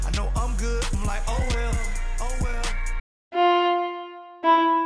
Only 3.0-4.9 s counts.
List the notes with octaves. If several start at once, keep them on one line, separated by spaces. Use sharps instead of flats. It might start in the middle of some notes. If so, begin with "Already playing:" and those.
F4
E4